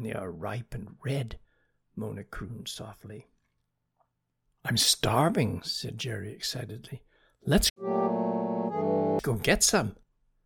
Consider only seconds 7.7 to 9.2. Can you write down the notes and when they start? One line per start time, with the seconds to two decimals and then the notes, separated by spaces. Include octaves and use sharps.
7.79 A#2 F#3 A3 G4
8.68 G2 E3 A3 G#4